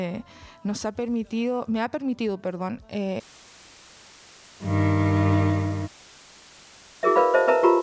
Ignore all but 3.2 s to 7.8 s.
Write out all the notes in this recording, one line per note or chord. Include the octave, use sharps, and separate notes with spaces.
G2 D#3
E4 F#4 G#4 A#4 E5
A#4 B4 D5 F5 B5
C5 D#5 E5 A5
A#4 B4 E5 A5 A#5
F4 G4 A#4 A#5 B5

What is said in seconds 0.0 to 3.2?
nos ha permitido, me ha permitido, perdón,